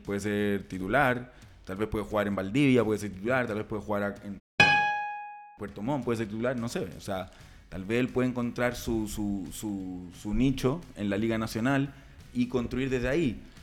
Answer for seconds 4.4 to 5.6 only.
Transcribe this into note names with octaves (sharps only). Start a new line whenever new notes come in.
G#5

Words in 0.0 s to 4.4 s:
puede ser titular. Tal Tal vez puede jugar en Valdivia, puede ser titular, tal vez puede jugar en